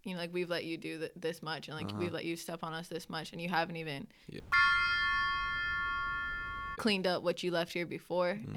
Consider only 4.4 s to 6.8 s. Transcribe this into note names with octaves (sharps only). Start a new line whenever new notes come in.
C#6 F6 A6 C7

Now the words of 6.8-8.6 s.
cleaned up what you left here before, Mhm.